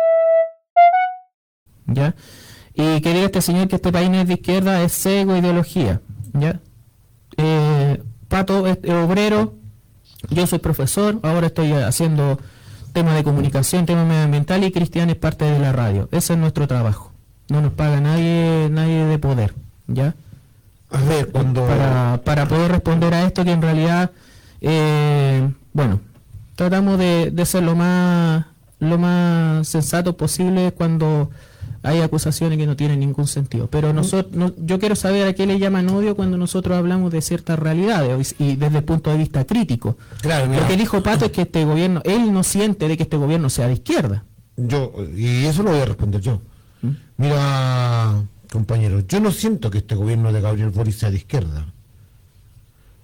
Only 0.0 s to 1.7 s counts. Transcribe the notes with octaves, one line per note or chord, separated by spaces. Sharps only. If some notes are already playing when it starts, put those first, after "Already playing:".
Already playing: E5
F5
F#5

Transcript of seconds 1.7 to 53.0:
¿ya? Y que diga este señor que este país no es de izquierda, es cego ideología, ¿ya? Eh, Pato es, obrero, yo soy profesor, ahora estoy haciendo temas de comunicación, temas medioambiental y Cristian es parte de la radio. Ese es nuestro trabajo. No nos paga nadie, nadie de poder, ¿ya? A ver, cuando para, para poder responder a esto que en realidad eh, bueno tratamos de, de ser lo más lo más sensato posible cuando hay acusaciones que no tienen ningún sentido pero nosotros yo quiero saber a qué le llaman odio cuando nosotros hablamos de ciertas realidades y desde el punto de vista crítico Claro, mira. lo que dijo Pato es que este gobierno él no siente de que este gobierno sea de izquierda yo y eso lo voy a responder yo. ¿Mm? Mira, compañero, yo no siento que este gobierno de Gabriel Boric sea de izquierda.